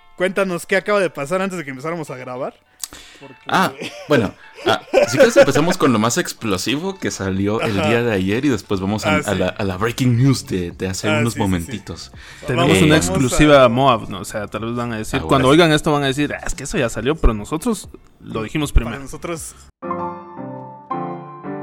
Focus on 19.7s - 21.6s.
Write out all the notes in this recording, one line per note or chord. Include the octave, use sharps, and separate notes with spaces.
G2 F3 C4 D6
C6
A5 D6
C3 G3 D4
D3 F3 C4 G5 C6
D3 G3 D4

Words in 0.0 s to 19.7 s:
cuéntanos qué acaba de pasar antes de que empezáramos a grabar. Porque- Ah, bueno, ah, si quieres empezamos con lo más explosivo que salió el Ajá. día de ayer y después vamos a, Ah, a la, a la breaking news de, de hace Ah, unos sí, sí, momentitos. Tenemos Vamos- una exclusiva a- Moab, ¿no? O sea, tal vez van a decir, Ahora cuando sí. oigan esto van a decir, "Ah, es que eso ya salió, pero nosotros lo dijimos Para primero. nosotros,